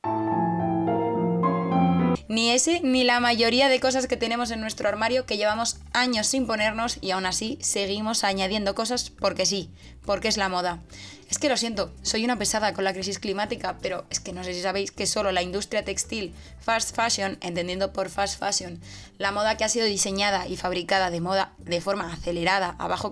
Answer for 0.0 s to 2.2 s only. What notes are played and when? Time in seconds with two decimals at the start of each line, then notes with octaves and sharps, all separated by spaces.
0.04 A2 A5
0.27 A5
0.32 F3 G#5
0.59 A2 G5
0.87 A#3 F5
1.15 F3
1.43 C#4 C6
1.71 F2 G5
1.99 B3